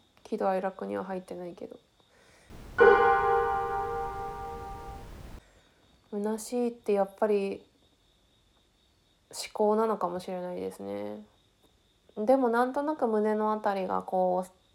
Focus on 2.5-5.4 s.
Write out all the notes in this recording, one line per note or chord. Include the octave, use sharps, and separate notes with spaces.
G4 G#4 A#4 C6 F#6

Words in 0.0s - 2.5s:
喜怒哀楽には入ってないけど。